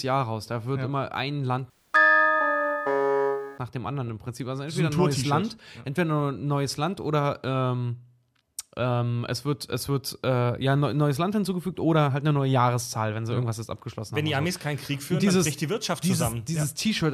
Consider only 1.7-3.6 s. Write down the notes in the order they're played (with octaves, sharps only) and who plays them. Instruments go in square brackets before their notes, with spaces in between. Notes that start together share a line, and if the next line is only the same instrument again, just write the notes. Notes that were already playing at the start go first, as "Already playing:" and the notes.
[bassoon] D#4 [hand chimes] D#6 G#6 A6
[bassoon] D4
C#3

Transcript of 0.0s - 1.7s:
Jahr raus. Da wird Ja. immer ein Land